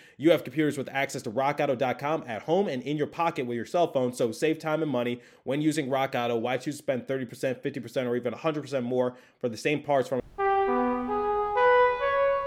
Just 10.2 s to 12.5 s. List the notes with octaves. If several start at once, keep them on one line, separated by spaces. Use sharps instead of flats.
G4
B3
G#4
B4
C#5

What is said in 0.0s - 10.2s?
You have computers with access to rockauto.com at home and in your pocket with your cell phone, so save time and money when using Rock Auto. Why choose to spend 30%, 50%, or even 100% more for the same parts from